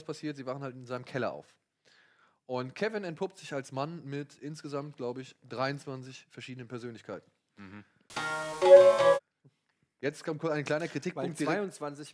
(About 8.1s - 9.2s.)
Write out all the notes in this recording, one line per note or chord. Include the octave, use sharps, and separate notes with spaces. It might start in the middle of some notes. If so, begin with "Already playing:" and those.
D#3 A#4
F#3 C#4
A3 C5
E3 C#4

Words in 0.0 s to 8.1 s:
passiert, sie wachen halt in seinem Keller auf. Und Kevin entpuppt sich als Mann mit insgesamt, glaube ich, 23 verschiedenen Persönlichkeiten.